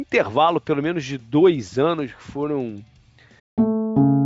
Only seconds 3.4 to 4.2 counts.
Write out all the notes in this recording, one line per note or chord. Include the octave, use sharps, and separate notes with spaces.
A3
C#3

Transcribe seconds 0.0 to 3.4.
intervalo pelo menos de dois anos que foram